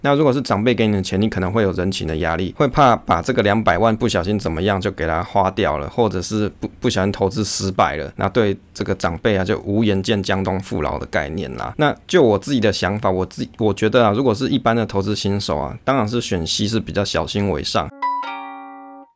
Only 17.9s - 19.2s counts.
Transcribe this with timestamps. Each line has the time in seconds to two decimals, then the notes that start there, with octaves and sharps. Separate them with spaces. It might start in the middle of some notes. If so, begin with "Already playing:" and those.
Already playing: C#4
18.02 B5
18.23 C#4 G4 A#5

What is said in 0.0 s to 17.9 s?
那如果是长辈给你的钱，你可能会有人情的压力，会怕把这个两百万不小心怎么样就给他花掉了，或者是不不小心投资失败了。那对这个长辈啊，就无颜见江东父老的概念啦。那就我自己的想法，我自我觉得啊，如果是一般的投资新手啊，当然是选息是比较小心为上。